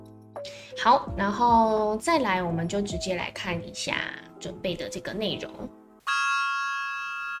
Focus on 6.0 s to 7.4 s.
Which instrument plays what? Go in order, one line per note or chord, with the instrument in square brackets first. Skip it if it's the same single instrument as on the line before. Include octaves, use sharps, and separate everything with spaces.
[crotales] C#6 D#6 F6 G#6 E7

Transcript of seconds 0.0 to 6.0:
好，然后再来，我们就直接来看一下准备的这个内容。